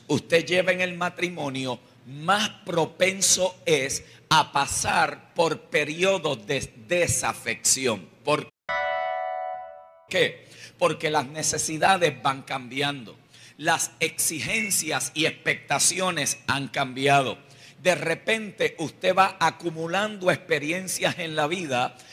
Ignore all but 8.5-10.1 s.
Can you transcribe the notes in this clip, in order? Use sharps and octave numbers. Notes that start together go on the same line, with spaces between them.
D5 E5 F#5 B5